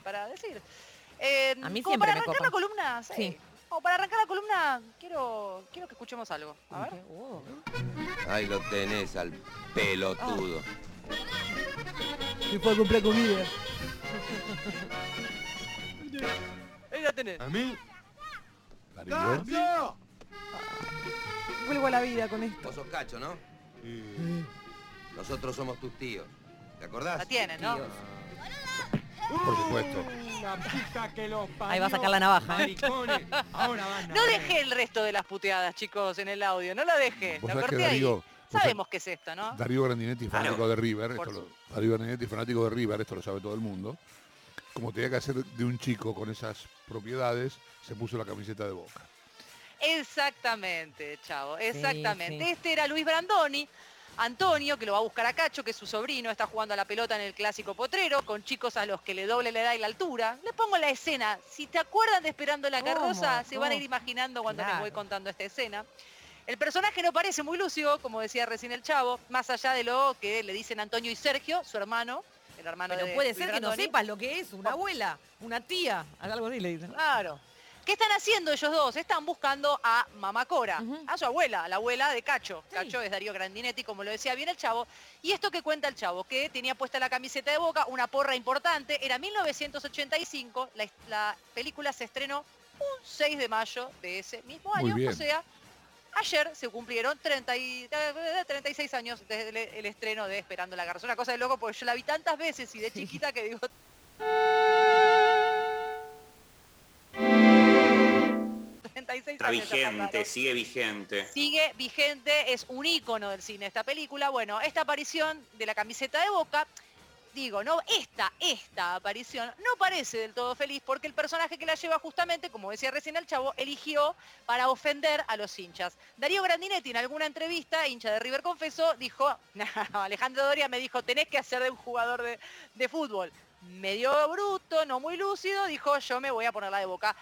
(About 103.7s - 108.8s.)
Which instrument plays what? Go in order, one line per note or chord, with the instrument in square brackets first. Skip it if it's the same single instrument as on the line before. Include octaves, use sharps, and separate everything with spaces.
[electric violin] A4 F#5
[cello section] A3 B3 D4 E4 G4 C5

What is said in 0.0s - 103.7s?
para decir. Eh, A mí como siempre para me arrancar copa. la columna, sí. Sí. Como para arrancar la columna, quiero, quiero que escuchemos algo. A ver. Oh. Ahí lo tenés al pelotudo. Y fue comprar comida. Ahí la tenés. ¿A mí? ¡Cambio! Vuelvo a la vida con esto. Vos sos cacho, ¿no? Nosotros somos tus tíos. ¿Te acordás? La tienen, ¿no? Por supuesto. La puta que los parió, Ahí va a sacar la navaja, ¿eh? Ahora van a No dejé el resto de las puteadas, chicos, en el audio. No la dejé. La corté ahí. Darío- Sabemos qué es esto, ¿no? Darío Grandinetti, fanático de River, esto lo- Darío Grandinetti, fanático de River, esto lo sabe todo el mundo. Como tenía que hacer de un chico con esas propiedades, se puso la camiseta de Boca. Exactamente, chavo, exactamente. sí. Este era Luis Brandoni. Antonio, que lo va a buscar a Cacho, que es su sobrino, está jugando a la pelota en el clásico potrero, con chicos a los que le doble la edad y la altura. Les pongo la escena. Si te acuerdan de Esperando la ¿Cómo? carroza, se van a ir imaginando cuando les voy contando esta escena. El personaje no parece muy lúcido, como decía recién el chavo, más allá de lo que le dicen Antonio y Sergio, su hermano, el hermano Pero de puede Luis ser que no sepas lo que es una abuela, una tía, algo así le dicen. Claro. ¿Qué están haciendo ellos dos? Están buscando a Mamá Cora, Ujú. a su abuela, la abuela de Cacho. Sí. Cacho es Darío Grandinetti, como lo decía bien el chavo. Y esto que cuenta el chavo, que tenía puesta la camiseta de Boca, una porra importante, era 1985, la, la película se estrenó un 6 de mayo de ese mismo Muy año, bien. o sea, ayer se cumplieron 30 y, eh, 36 años desde el, el estreno de Esperando la Garza. Una cosa de loco, porque yo la vi tantas veces y de chiquita que digo